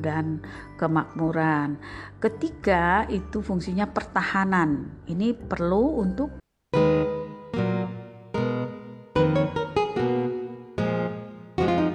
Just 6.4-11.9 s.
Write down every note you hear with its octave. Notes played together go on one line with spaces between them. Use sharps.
D#2 D#3 G#3 B4
A#2 F#3 A#3
B2 G#3 A#4
F2 D#3 A#3 B4
C#5
A#4
G#4
B2 A#3 F#4
A#2 F3 G#3
F2 F3 G#3 F#4
F4
D#4